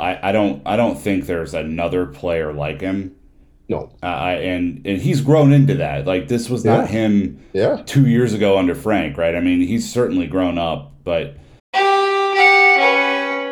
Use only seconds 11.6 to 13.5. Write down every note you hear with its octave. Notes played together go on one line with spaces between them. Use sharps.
G4
G4 F#5
C#4 B4